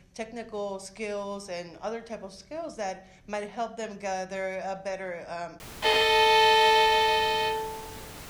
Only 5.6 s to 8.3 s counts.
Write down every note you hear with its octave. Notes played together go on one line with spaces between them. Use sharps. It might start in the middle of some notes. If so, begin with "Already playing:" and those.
A4 D#5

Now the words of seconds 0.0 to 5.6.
technical skills and other type of skills that might help them gather a better um,